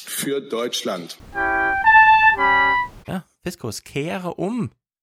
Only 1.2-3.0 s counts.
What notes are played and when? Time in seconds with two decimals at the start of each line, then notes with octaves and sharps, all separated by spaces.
1.33 C#4 E4 G4 G5
1.84 A5
2.35 G3 C#4 G4 B5